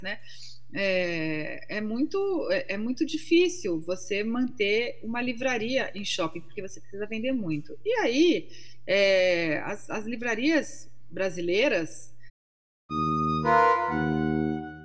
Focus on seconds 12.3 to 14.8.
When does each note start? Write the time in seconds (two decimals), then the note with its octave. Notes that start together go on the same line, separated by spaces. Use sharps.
12.90 D#2 D#6
13.44 F4 A#4 B4
13.90 D#2 F#5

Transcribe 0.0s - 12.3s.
né? É, é, muito, é, é muito difícil você manter uma livraria em shopping, porque você precisa vender muito. E aí, é, as, as livrarias brasileiras